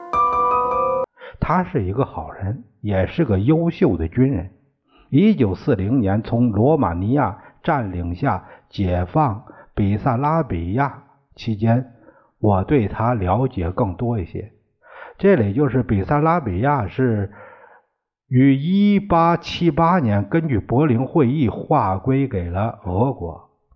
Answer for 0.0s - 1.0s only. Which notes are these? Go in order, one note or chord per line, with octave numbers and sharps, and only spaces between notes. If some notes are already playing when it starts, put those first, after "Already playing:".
Already playing: F4 B4
B3 D6
D6
B4
D#6
F3
D6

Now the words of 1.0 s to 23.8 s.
他是一个好人，也是个优秀的军人。一九四零年从罗马尼亚占领下解放比萨拉比亚期间，我对他了解更多一些。这里就是比萨拉比亚是。于一八七八年，根据柏林会议划归给了俄国。